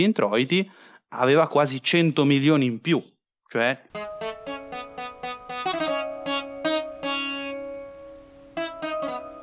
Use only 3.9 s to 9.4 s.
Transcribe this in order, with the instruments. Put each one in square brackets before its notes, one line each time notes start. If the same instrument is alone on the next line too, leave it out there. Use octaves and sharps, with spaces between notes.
[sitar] G#3
A3
C#4
B3
B3
B3
B3
F#4
E4
D#4
C#4
C#4
D#4
C#4
E4
D#4
C#4
B3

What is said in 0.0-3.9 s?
introiti aveva quasi 100 milioni in più, cioè